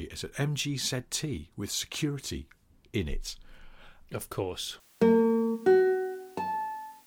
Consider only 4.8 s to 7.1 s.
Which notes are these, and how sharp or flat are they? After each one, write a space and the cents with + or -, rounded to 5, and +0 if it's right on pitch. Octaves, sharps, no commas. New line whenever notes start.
A#3 -40
F#4 +20
A5 -15